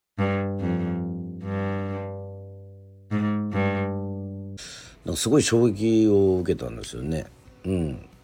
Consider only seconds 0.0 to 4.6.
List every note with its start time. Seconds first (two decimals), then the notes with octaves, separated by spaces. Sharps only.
0.19 G2
0.60 F2
1.44 G2
3.11 G#2
3.53 G2